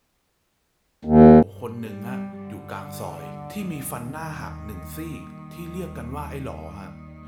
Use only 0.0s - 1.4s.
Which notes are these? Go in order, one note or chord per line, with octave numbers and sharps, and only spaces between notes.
D#2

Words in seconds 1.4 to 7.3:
คนหนึ่งฮะอยู่กลางซอย ที่มีฟันหน้าหักหนึ่งซี่ที่เรียกกันว่าไอ้หลอฮะ